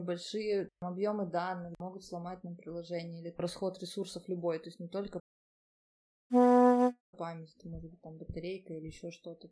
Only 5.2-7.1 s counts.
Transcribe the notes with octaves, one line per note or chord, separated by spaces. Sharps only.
B3